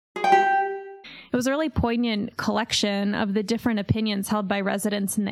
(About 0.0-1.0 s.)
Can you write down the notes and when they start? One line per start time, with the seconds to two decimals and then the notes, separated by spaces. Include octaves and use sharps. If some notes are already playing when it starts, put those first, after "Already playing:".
0.16 G#4
0.24 G5
0.32 G4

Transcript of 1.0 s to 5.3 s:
it was a really poignant collection of the different opinions held by residents in the